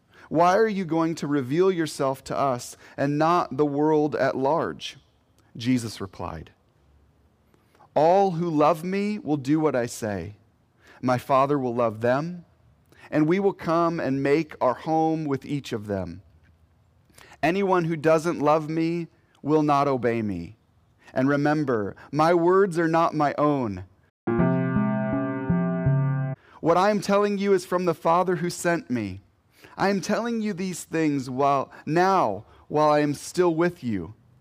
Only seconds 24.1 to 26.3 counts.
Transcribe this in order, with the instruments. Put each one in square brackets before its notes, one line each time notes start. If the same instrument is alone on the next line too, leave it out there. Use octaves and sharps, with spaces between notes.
[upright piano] A#2
[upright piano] C3 [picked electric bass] F3
[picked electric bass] G#3
C#4
F3
C#3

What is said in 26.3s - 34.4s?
What I am telling you is from the Father who sent me. I am telling you these things while now while I am still with you.